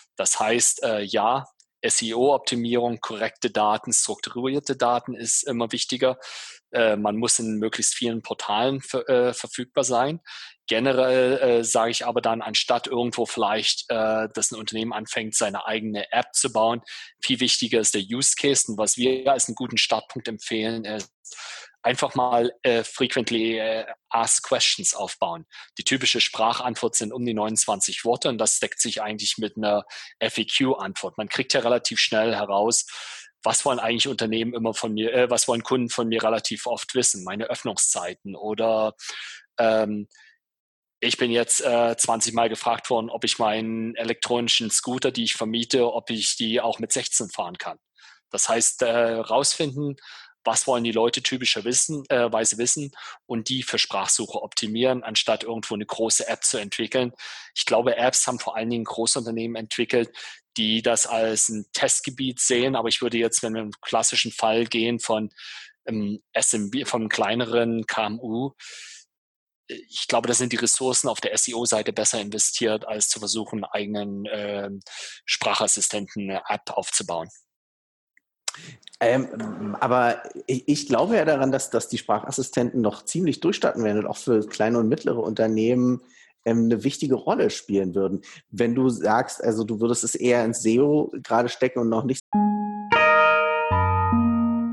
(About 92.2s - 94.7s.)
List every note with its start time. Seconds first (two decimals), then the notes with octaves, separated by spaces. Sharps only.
92.33 G#3 G#5
92.92 A#4 D#5 G#6
93.71 F#2 A5 B5
94.12 A#3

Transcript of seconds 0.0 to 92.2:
Das heißt, äh, ja, SEO-Optimierung, korrekte Daten, strukturierte Daten ist immer wichtiger. Äh, man muss in möglichst vielen Portalen äh, verfügbar sein. Generell äh, sage ich aber dann, anstatt irgendwo vielleicht, äh, dass ein Unternehmen anfängt, seine eigene App zu bauen, viel wichtiger ist der Use Case. Und was wir als einen guten Startpunkt empfehlen, ist, einfach mal äh, frequently äh, asked questions aufbauen. Die typische Sprachantwort sind um die 29 Worte und das deckt sich eigentlich mit einer FAQ-Antwort. Man kriegt ja relativ schnell heraus, was wollen eigentlich Unternehmen immer von mir, äh, was wollen Kunden von mir relativ oft wissen, meine Öffnungszeiten oder ähm, ich bin jetzt äh, 20 Mal gefragt worden, ob ich meinen elektronischen Scooter, die ich vermiete, ob ich die auch mit 16 fahren kann. Das heißt, äh, rausfinden, was wollen die Leute typischer wissen, äh, wissen und die für Sprachsuche optimieren, anstatt irgendwo eine große App zu entwickeln. Ich glaube, Apps haben vor allen Dingen Großunternehmen entwickelt, die das als ein Testgebiet sehen. Aber ich würde jetzt, wenn wir im klassischen Fall gehen von ähm, SMB, vom kleineren KMU, ich glaube, da sind die Ressourcen auf der SEO-Seite besser investiert, als zu versuchen, einen eigenen äh, Sprachassistenten-App aufzubauen. Ähm, aber ich, ich, glaube ja daran, dass, dass die Sprachassistenten noch ziemlich durchstarten werden und auch für kleine und mittlere Unternehmen ähm, eine wichtige Rolle spielen würden. Wenn du sagst, also du würdest es eher ins SEO gerade stecken und noch nicht